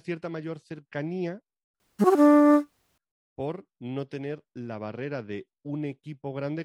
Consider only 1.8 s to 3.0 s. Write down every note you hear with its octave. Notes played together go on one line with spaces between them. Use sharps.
G#3
F#4
G4
D4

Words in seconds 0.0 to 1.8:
cierta mayor cercanía